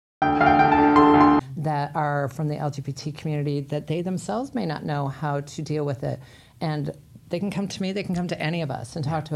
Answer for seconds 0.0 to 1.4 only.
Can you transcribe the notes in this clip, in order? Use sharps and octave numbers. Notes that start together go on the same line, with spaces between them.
D2 G5
D2 F5
G5
D3 G5
A5
D3
D3 C6
D2
C6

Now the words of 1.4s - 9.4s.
that are from the LGBT community that they themselves may not know how to deal with it. And they can come to me, they can come to any of us and talk to